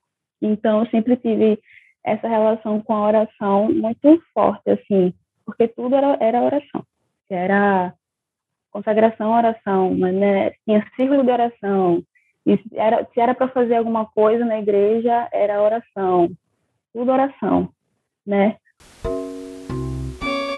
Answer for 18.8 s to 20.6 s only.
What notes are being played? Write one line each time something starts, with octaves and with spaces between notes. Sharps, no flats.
C#4 F#4 A#4 E5
C2 F#4
B3 C#4 C#5 D6